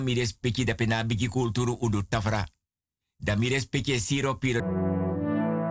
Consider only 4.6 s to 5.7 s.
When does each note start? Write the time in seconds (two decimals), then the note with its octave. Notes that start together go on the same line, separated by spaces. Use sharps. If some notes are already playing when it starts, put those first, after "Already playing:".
Already playing: F#2 E3
5.10 A2 E3 D4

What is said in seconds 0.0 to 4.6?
mi respecte da pena bigi kulturu udu tafra. Da mi respecte siro piro